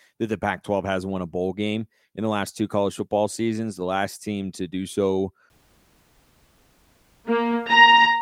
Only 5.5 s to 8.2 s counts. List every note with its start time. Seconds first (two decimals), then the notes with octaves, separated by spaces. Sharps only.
7.27 A#3
7.68 A#5